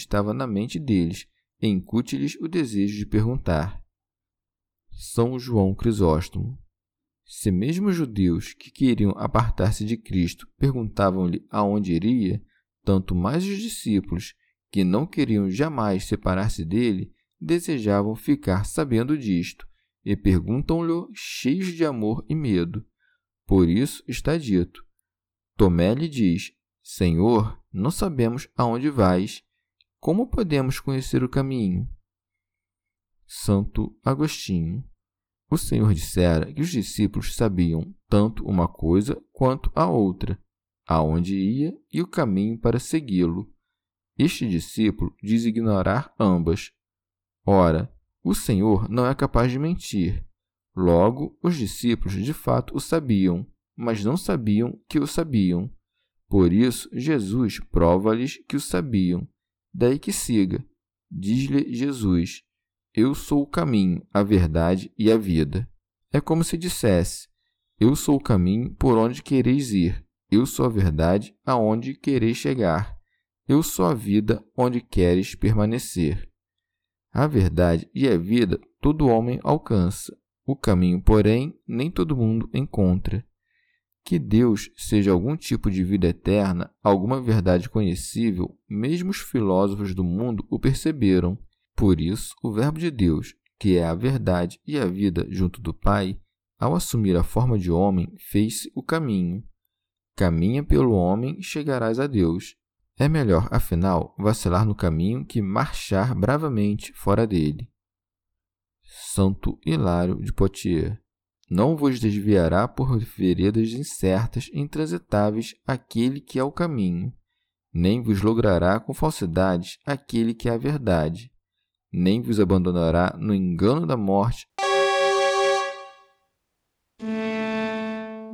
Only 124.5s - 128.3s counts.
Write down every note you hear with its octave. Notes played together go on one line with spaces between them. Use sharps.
G4 C#5
A3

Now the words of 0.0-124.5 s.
estava na mente deles e incute-lhes o desejo de perguntar. São João Crisóstomo. Se mesmo os judeus que queriam apartar-se de Cristo perguntavam-lhe aonde iria, tanto mais os discípulos, que não queriam jamais separar-se dele, desejavam ficar sabendo disto, e perguntam-lhe cheios de amor e medo. Por isso está dito: Tomé lhe diz: Senhor, não sabemos aonde vais. Como podemos conhecer o caminho? Santo Agostinho. O Senhor dissera que os discípulos sabiam tanto uma coisa quanto a outra, aonde ia e o caminho para segui-lo. Este discípulo diz ignorar ambas. Ora, o Senhor não é capaz de mentir. Logo, os discípulos de fato o sabiam, mas não sabiam que o sabiam. Por isso, Jesus prova-lhes que o sabiam. Daí que siga. Diz-lhe Jesus: Eu sou o caminho, a verdade e a vida. É como se dissesse: Eu sou o caminho por onde quereis ir. Eu sou a verdade aonde quereis chegar. Eu sou a vida onde queres permanecer. A verdade e a vida todo homem alcança. O caminho, porém, nem todo mundo encontra. Que Deus seja algum tipo de vida eterna, alguma verdade conhecível, mesmo os filósofos do mundo o perceberam. Por isso, o Verbo de Deus, que é a verdade e a vida junto do Pai, ao assumir a forma de homem, fez-se o caminho. Caminha pelo homem e chegarás a Deus. É melhor, afinal, vacilar no caminho que marchar bravamente fora dele. Santo Hilário de Poitiers não vos desviará por veredas incertas e intransitáveis aquele que é o caminho, nem vos logrará com falsidades aquele que é a verdade, nem vos abandonará no engano da morte